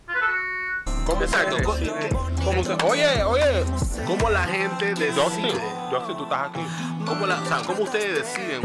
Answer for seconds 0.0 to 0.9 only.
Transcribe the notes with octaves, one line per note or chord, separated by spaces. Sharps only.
F4
B4
A4
F#4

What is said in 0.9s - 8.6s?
¿Cómo Exacto, ustedes deciden? ¿Cómo Oye, oye, ¿Cómo la gente decide? Yoxi, tú estás aquí. ¿Cómo, la, o sea, ¿Cómo ustedes deciden?